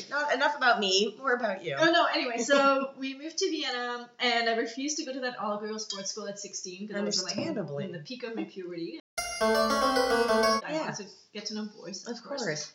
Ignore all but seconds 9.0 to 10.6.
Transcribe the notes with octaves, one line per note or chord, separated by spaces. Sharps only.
F5
A3
D5
C#4
C4
B4
A#3
A3
C#5